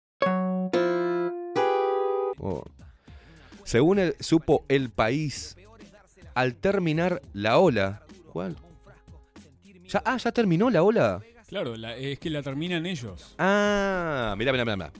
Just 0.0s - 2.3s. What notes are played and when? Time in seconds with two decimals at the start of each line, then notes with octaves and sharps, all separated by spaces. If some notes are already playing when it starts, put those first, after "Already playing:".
0.22 F#3 C#5
0.73 F3 E4 F4
1.56 G4 G#4 B4